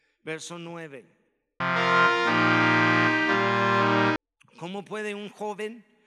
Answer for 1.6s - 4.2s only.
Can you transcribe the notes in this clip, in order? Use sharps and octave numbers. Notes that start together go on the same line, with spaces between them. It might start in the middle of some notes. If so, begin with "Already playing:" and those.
Already playing: C3 F3
F4 A#4
A#2 F3 D#4 G4
A#2 G3 F4
D#4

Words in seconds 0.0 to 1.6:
verso 9.